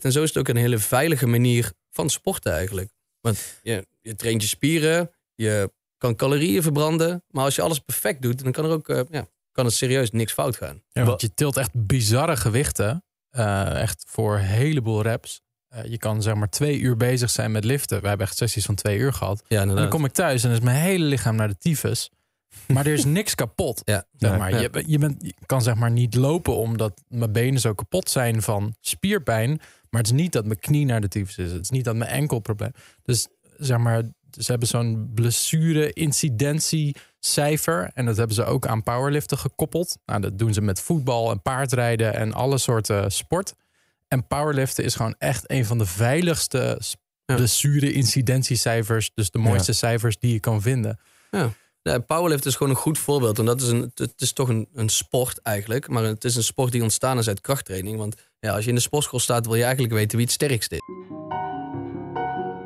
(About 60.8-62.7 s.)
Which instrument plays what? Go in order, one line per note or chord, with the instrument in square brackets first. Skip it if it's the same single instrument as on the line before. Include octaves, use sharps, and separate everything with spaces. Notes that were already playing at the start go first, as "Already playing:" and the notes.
Already playing: [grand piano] C6
[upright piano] F#3
D#3
[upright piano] D#2 [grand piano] F#5 A#5
[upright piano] C#3
C#2
F3
[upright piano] A#4 [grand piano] F#5 A#5
[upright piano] F#3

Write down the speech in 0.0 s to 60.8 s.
En zo is het ook een hele veilige manier van sporten eigenlijk. Want je, je traint je spieren, je kan calorieën verbranden. Maar als je alles perfect doet, dan kan er ook eh, ja, kan het serieus niks fout gaan. Ja, want je tilt echt bizarre gewichten. eh, echt voor een heleboel reps. Eh, je kan zeg maar twee uur bezig zijn met liften. We hebben echt sessies van twee uur gehad. Ja, En dan kom ik thuis en is mijn hele lichaam naar de tyfus. Maar er is niks kapot. Ja, Zeg maar. ja. Je, je, bent, je kan zeg maar niet lopen omdat mijn benen zo kapot zijn van spierpijn. Maar het is niet dat mijn knie naar de tyfus is. Het is niet dat mijn enkel probleem. Dus zeg maar, ze hebben zo'n blessure incidentiecijfer. En dat hebben ze ook aan powerliften gekoppeld. Nou, dat doen ze met voetbal en paardrijden en alle soorten sport. En powerliften is gewoon echt een van de veiligste s- Ja. blessure incidentiecijfers. Dus de mooiste cijfers die je kan vinden. Ja, powerlift is gewoon een goed voorbeeld. En dat is een, het is toch een, een sport eigenlijk. Maar het is een sport die ontstaan is uit krachttraining. Want ja, als je in de sportschool staat, wil je eigenlijk weten wie het sterkste